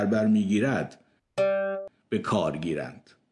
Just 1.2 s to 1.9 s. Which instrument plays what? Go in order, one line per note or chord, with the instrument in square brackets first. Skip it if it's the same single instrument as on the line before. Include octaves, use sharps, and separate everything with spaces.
[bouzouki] G3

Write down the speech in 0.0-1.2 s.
بر می‌گیرد